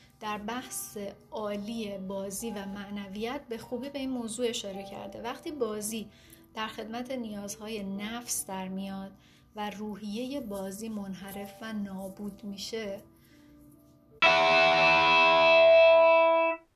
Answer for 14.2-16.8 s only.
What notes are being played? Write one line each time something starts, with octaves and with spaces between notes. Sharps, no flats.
E4 F#5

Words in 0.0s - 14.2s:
در بحث عالی بازی و معنویت به خوبی به این موضوع اشاره کرده. وقتی بازی در خدمت نیازهای نفس در میاد و روحیه بازی منحرف و نابود میشه.